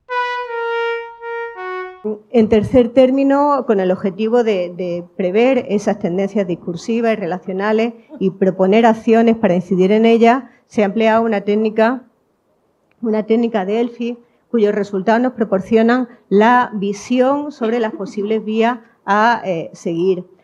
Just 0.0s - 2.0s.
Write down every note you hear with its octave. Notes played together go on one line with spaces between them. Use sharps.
B4
A#4
A#4
F#4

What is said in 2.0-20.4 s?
en tercer término, con el objetivo de, de, prever esas tendencias discursivas y relacionales y proponer acciones para incidir en ellas, se ha empleado una técnica, una técnica de ELFI, cuyos resultados nos proporcionan la visión sobre las posibles vías a eh, seguir.